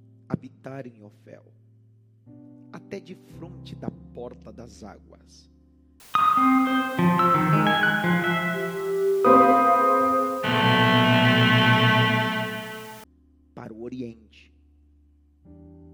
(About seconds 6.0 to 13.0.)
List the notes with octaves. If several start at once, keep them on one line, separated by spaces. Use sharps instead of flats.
D#6
C4
C5
F3
E6
D#3
G#3
G#5
F#6
F3
E5
G4
C4 B4 C5 F5 D#6
G#4
B1 A#2 A3 B3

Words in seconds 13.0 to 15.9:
para o oriente,